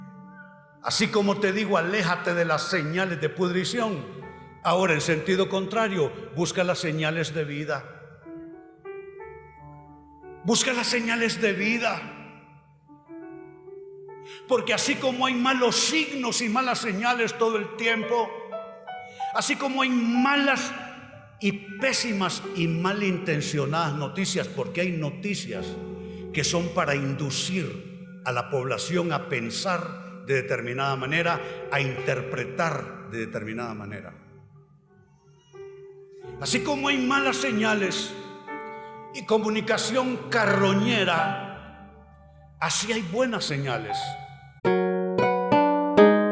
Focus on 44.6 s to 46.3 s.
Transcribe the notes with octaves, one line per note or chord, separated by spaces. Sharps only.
F#3 A#4
B4 F#5
D4
G#3 D#4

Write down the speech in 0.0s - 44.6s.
Así como te digo, aléjate de las señales de pudrición. Ahora, en sentido contrario, busca las señales de vida. Busca las señales de vida. Porque así como hay malos signos y malas señales todo el tiempo, así como hay malas y pésimas y malintencionadas noticias, porque hay noticias que son para inducir a la población a pensar de determinada manera, a interpretar de determinada manera. Así como hay malas señales y comunicación carroñera, así hay buenas señales.